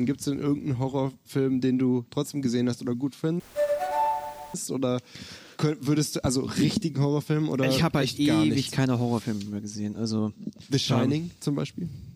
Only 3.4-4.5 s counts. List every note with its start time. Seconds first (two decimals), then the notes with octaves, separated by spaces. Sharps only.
3.56 D5
3.68 D5
3.79 F#5
3.91 A5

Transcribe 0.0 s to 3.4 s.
Gibt es denn irgendeinen Horrorfilm, den du trotzdem gesehen hast oder gut findest?